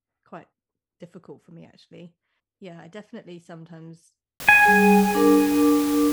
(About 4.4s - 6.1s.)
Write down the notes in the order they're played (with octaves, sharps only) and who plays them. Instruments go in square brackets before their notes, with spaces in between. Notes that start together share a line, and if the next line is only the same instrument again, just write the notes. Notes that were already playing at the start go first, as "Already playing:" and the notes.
[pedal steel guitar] G#5
[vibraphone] G3 G#4
D4 A#4 D6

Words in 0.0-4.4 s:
quite difficult for me actually. Yeah, I definitely sometimes